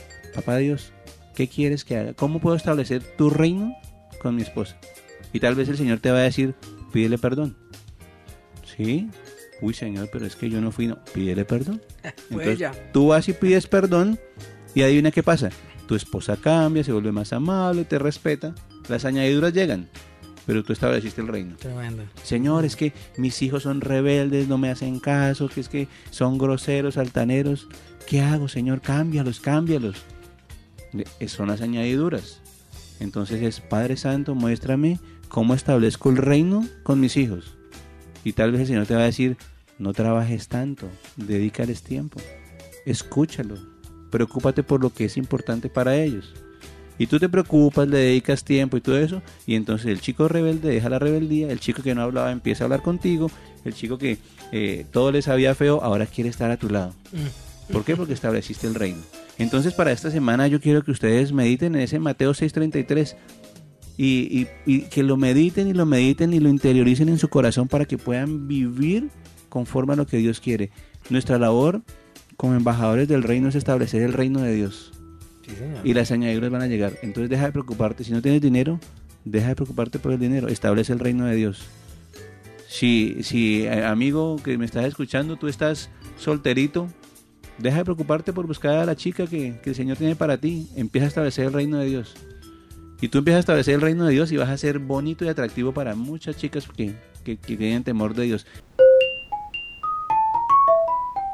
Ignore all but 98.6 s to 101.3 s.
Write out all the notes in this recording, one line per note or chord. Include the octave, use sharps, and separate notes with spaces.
C5
F7
G#5
F7
D#6
A5
A#5
C#6
E5
B5
G5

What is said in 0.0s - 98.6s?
papá Dios, ¿qué quieres que haga? ¿Cómo puedo establecer tu reino con mi esposa? Y tal vez el Señor te va a decir, pídele perdón. ¿Sí? Uy, Señor, pero es que yo no fui, no, pídele perdón. Pues Entonces, tú vas y pides perdón y adivina qué pasa. Tu esposa cambia, se vuelve más amable, te respeta, las añadiduras llegan, pero tú estableciste el reino. Tremendo. Señor, es que mis hijos son rebeldes, no me hacen caso, que es que son groseros, altaneros. ¿Qué hago, Señor? Cámbialos, cámbialos son las añadiduras. Entonces es, Padre Santo, muéstrame cómo establezco el reino con mis hijos. Y tal vez el Señor te va a decir, no trabajes tanto, dedícales tiempo, escúchalo, preocúpate por lo que es importante para ellos. Y tú te preocupas, le dedicas tiempo y todo eso, y entonces el chico rebelde deja la rebeldía, el chico que no hablaba empieza a hablar contigo, el chico que eh, todo le sabía feo ahora quiere estar a tu lado. Mm. ¿Por qué? Porque estableciste el reino. Entonces para esta semana yo quiero que ustedes mediten en ese Mateo 6:33 y, y, que lo mediten y lo mediten y lo interioricen en su corazón para que puedan vivir conforme a lo que Dios quiere. Nuestra labor como embajadores del reino es establecer el reino de Dios. y las añadiduras van a llegar. Entonces deja de preocuparte. Si no tienes dinero, deja de preocuparte por el dinero. Establece el reino de Dios. Si, si eh, amigo que me estás escuchando, tú estás solterito, Deja de preocuparte por buscar a la chica que, el Señor tiene para ti. Empieza a establecer el reino de Dios. Y tú empiezas a establecer el reino de Dios y vas a ser bonito y atractivo para muchas chicas que, que, tienen temor de Dios.